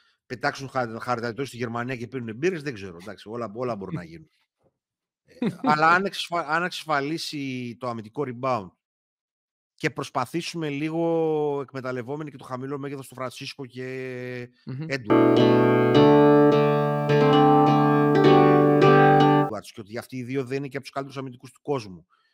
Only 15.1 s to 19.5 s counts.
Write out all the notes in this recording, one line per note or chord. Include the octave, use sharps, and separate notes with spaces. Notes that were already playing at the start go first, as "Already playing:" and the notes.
Already playing: B2 A3 D4 E4
B2 A3
D3 A3 D4
D3 A3
D3 A3 D4
C4
D4
D3 A3
G4
D3 G3 B3 F#4
D3 G3 B3 G4
D4